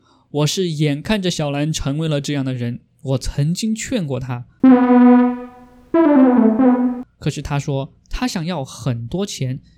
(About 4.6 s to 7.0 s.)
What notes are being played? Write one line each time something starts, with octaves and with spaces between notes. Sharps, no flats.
C4
B3
E4
D4
C4
B3
A3
C4
B3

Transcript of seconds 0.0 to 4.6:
我是眼看着小兰成为了这样的人，我曾经劝过她，